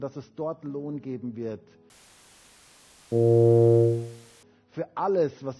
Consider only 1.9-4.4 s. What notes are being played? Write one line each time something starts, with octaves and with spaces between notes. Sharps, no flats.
A#2